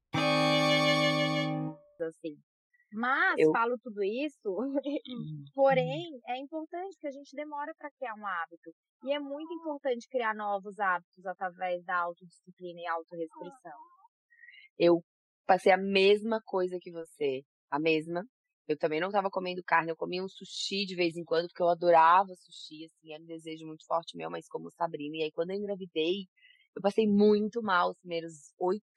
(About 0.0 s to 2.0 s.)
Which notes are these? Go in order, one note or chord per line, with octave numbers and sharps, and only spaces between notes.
D#3 C4 G#4 D5 C#6